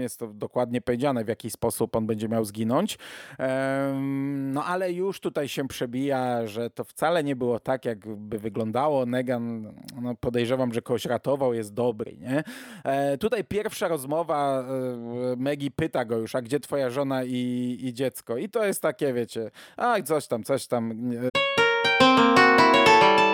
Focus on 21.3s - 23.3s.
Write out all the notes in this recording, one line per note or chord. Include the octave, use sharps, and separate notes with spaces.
C#5
A#4
G5
C4
A#3
F#4
E4
C#5
A4
G3
A5